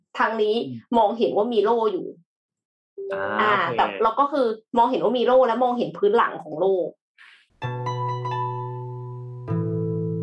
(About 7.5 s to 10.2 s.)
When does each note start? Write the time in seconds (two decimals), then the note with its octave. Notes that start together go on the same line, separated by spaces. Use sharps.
7.62 B2 A5
7.86 B5
8.09 B5
8.25 B5
8.31 A5
9.48 A2 E3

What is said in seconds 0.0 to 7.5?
ทางนี้อืมมองเห็นว่ามีโล่อยู่อ่าอ่าโอเคแต่เราก็คือมองเห็นว่ามีโล่และมองเห็นพื้นหลังของโล่